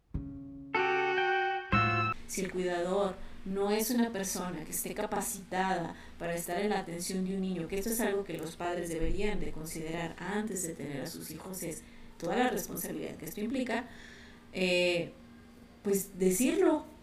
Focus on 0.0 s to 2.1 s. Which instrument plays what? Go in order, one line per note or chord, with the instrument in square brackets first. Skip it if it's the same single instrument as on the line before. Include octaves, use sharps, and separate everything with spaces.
[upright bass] C#3
[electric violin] F#4 [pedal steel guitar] G4 A4
[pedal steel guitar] G5
[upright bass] A2 [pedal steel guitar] F4 F#4 C5 [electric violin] E6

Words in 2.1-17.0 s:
si el cuidador no es una persona que esté capacitada para estar en la atención de un niño, que esto es algo que los padres deberían de considerar antes de tener a sus hijos, es toda la responsabilidad que esto implica, eh, pues decirlo